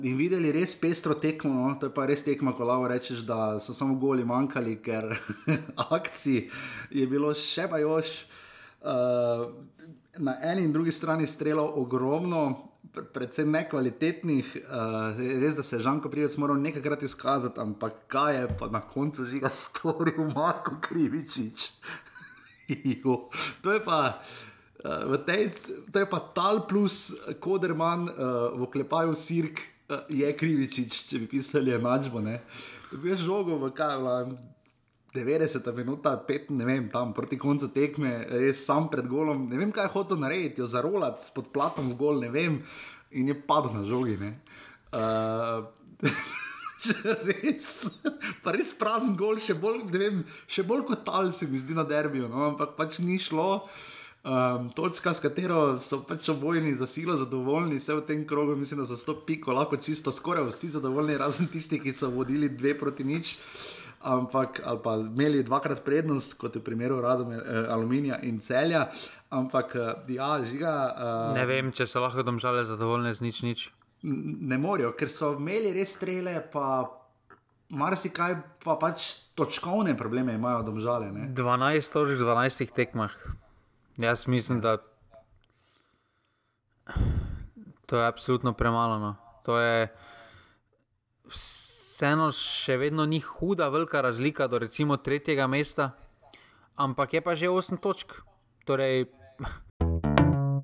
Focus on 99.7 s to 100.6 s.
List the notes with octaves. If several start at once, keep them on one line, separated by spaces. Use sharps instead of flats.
E2
D2
F2 C#3 E3 D4
C#3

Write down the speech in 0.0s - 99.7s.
in videli res pestro tekmo, no? to je pa res tekmo, ko lahko rečeš, da so samo goli manjkali, ker akcij je bilo še pa još. Uh, na eni in drugi strani strelov ogromno, predvsem nekvalitetnih, uh, res da se je Žanko Privec moral nekajkrat izkazati, ampak kaj je pa na koncu že ga storil Marko Krivičič. to je pa. Uh, tej, to je pa tal plus koderman uh, v klepaju sirk, uh, je krivičič, če bi pisali enačbo. Veš žogo v kaj, 90 minut, 5, ne vem, tam proti koncu tekme, res sam pred golom, ne vem, kaj je hotel narediti, jo zarolati pod platom v gol, ne vem, in je padel na žogi. Uh, res, pa res prazen gol, še bolj, vem, še bolj kot tal se mi zdi na derbiju, no, ampak pač ni šlo. Um, točka, s katero so pač obojni za silo zadovoljni, vse v tem krogu, mislim, da za sto piko lahko čisto skoraj vsi zadovoljni, razen tisti, ki so vodili dve proti nič. Uh, ampak pa imeli dvakrat prednost, kot je v primeru radom, eh, aluminija in celja. Ampak, eh, ja, žiga. Uh, ne vem, če so lahko domžale zadovoljne z nič, nič. Ne morajo, ker so imeli res strele, pa marsikaj pa pač točkovne probleme imajo domžale. Ne? 12 točk v 12 tekmah. Jaz mislim, da to je absolutno premalo. No. To je vseeno še vedno ni huda, velika razlika do recimo tretjega mesta, ampak je pa že 8 točk. Torej,